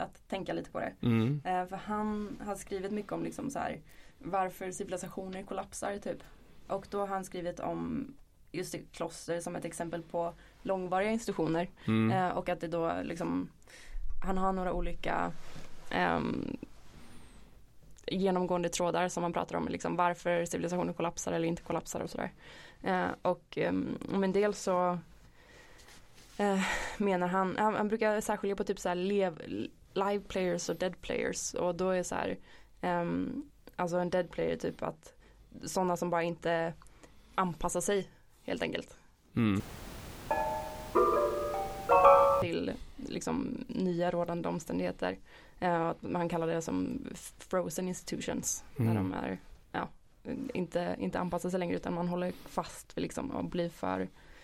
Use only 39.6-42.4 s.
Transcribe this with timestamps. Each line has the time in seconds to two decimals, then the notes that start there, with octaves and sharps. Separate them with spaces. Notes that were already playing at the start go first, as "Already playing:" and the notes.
40.31 D#5 G5 A5
40.95 F4 F#4 G#4 A4 B4 E5
41.13 A4 D5
41.54 G5
41.89 B4 C#5 F5 F#5 A#5 C#6
42.04 C#5 F#5 G#5 A5 D6 E6